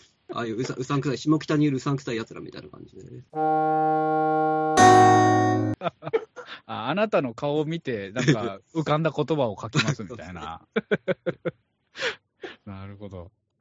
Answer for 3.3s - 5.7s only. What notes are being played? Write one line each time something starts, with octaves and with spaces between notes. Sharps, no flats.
D#3
A2 C4 D#4 F#4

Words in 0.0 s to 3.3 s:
ああいううさうさんくさい、下北にいるうさんくさい奴らみたいな感じで、ね。